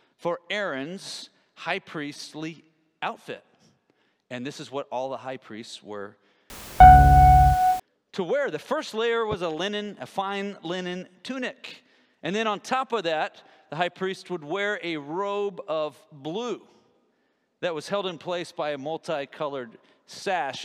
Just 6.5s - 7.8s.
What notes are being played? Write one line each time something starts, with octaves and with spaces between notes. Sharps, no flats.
G#1 C#2 F#5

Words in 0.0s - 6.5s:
for Aaron's high priestly outfit. And this is what all the high priests were